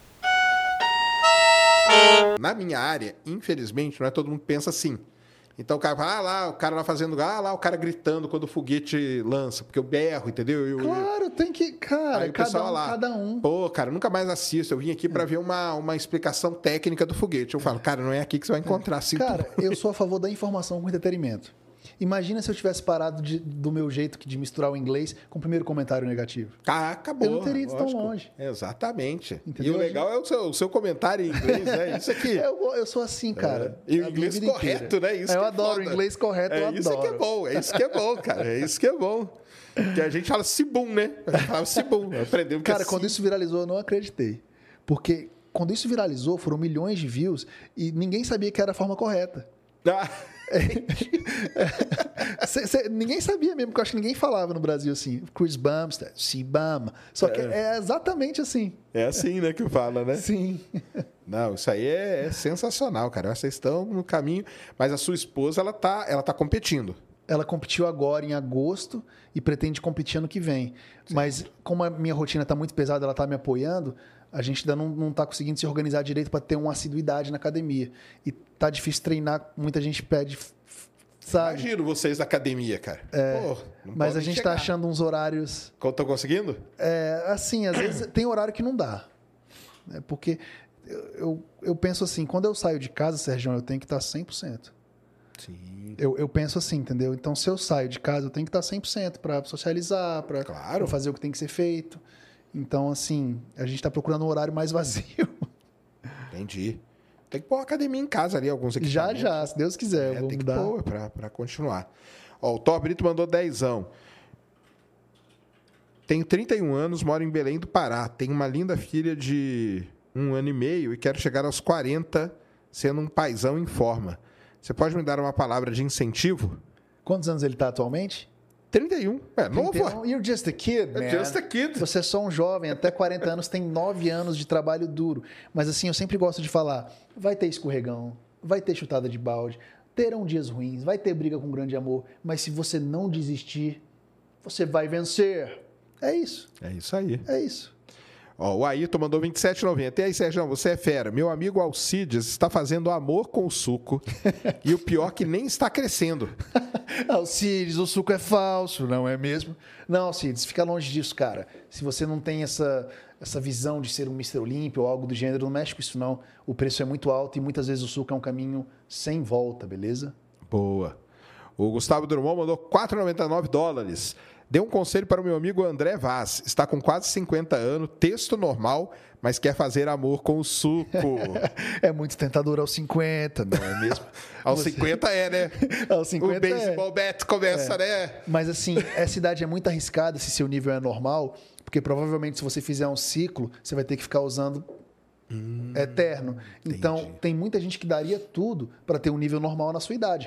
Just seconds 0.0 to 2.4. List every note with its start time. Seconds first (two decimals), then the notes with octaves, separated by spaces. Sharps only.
0.24 F#5
0.80 A#5
1.24 E5
1.89 G#3 A3 A4 A#4